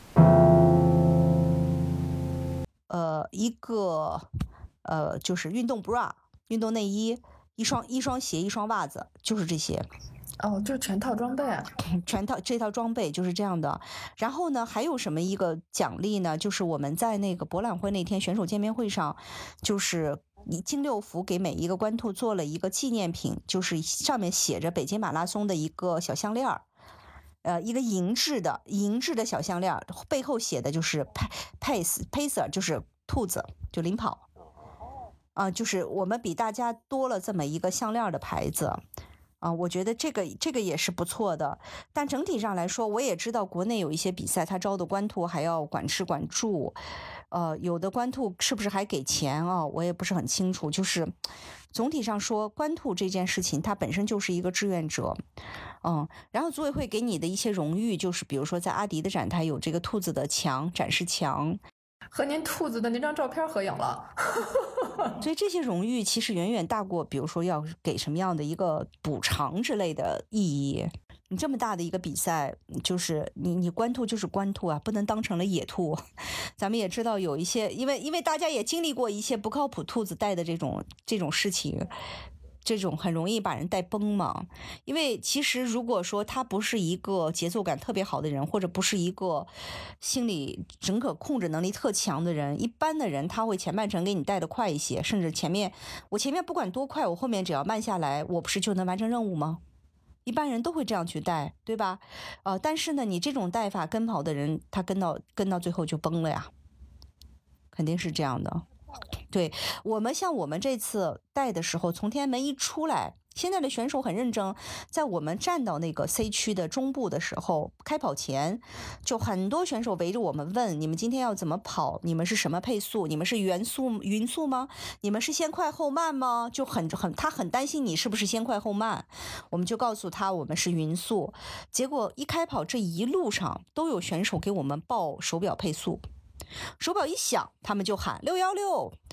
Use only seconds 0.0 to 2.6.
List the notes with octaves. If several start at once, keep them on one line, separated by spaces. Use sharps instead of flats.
F2 C#3 E3 A#3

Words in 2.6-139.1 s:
呃，一个 呃，就是运动 bra，运动内衣，一双一双鞋，一双袜子，就是这些。哦，就全套装备，啊全套这套装备就是这样的。然后呢，还有什么一个奖励呢？就是我们在那个博览会那天选手见面会上，就是金六福给每一个官兔做了一个纪念品，就是上面写着北京马拉松的一个小项链儿。呃，一个银质的银质的小项链，背后写的就是 pace pacer，就是兔子，就领跑。啊，就是我们比大家多了这么一个项链的牌子。啊，我觉得这个这个也是不错的。但整体上来说，我也知道国内有一些比赛，他招的官兔还要管吃管住。呃，有的官兔是不是还给钱啊？我也不是很清楚。就是总体上说，官兔这件事情，它本身就是一个志愿者，嗯。然后组委会给你的一些荣誉，就是比如说在阿迪的展台有这个兔子的墙展示墙，和您兔子的那张照片合影了。所以这些荣誉其实远远大过，比如说要给什么样的一个补偿之类的意义。你这么大的一个比赛，就是你你官兔就是官兔啊，不能当成了野兔。咱们也知道有一些，因为因为大家也经历过一些不靠谱兔子带的这种这种事情，这种很容易把人带崩嘛。因为其实如果说他不是一个节奏感特别好的人，或者不是一个心理整个控制能力特强的人，一般的人他会前半程给你带的快一些，甚至前面我前面不管多快，我后面只要慢下来，我不是就能完成任务吗？一般人都会这样去带，对吧？呃，但是呢，你这种带法跟跑的人，他跟到跟到最后就崩了呀，肯定是这样的。对我们像我们这次带的时候，从天安门一出来。现在的选手很认真，在我们站到那个 C 区的中部的时候，开跑前 就很多选手围着我们问：你们今天要怎么跑？你们是什么配速？你们是匀速匀速吗？你们是先快后慢吗？就很很他很担心你是不是先快后慢。我们就告诉他我们是匀速。结果一开跑这一路上都有选手给我们报手表配速，手表一响他们就喊六幺六，